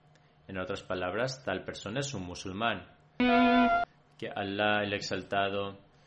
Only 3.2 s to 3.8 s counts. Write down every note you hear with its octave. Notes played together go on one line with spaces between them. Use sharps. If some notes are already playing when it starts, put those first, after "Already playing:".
Already playing: B3
F5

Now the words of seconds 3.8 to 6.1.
Que Allah el Exaltado